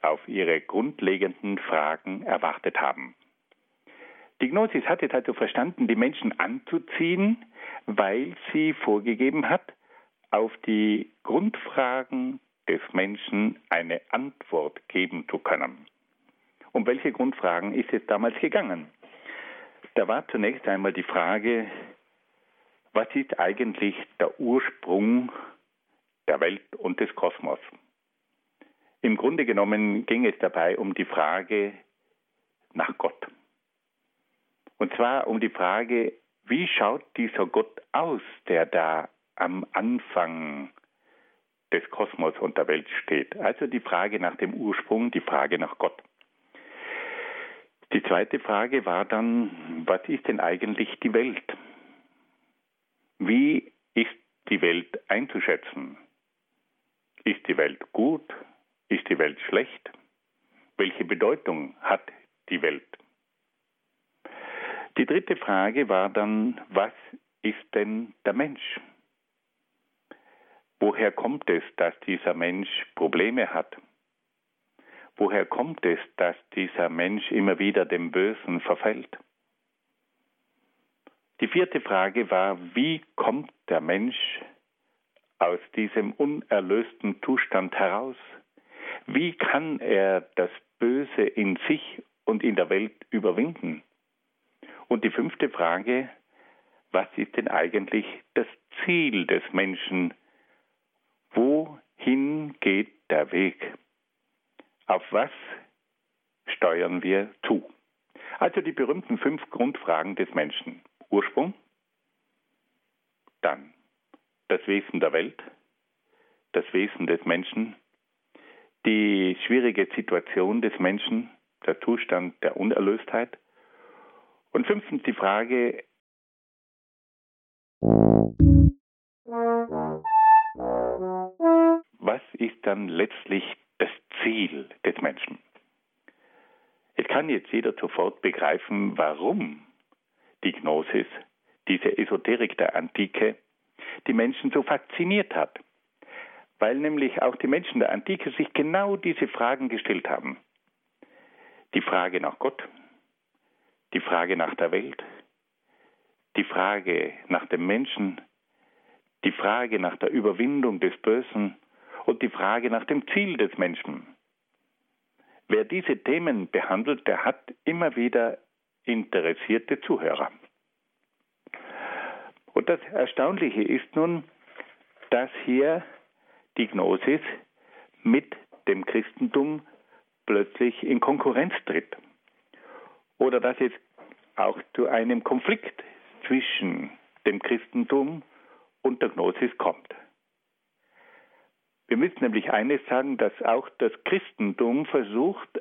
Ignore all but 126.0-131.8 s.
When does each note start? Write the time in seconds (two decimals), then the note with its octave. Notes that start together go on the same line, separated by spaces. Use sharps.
127.83 A1
128.40 D2 G2 D#3 C#4
129.29 A#3
129.70 D#2
130.06 A5
130.57 B1
130.98 F#3
131.41 E4